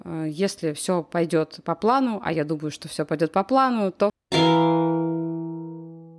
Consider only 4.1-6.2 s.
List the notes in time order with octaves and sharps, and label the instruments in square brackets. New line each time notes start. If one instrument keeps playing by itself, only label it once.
[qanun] E3 A#4 F5 A#5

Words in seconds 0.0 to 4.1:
Э, если все пойдет по плану, а я думаю, что все пойдет по плану, то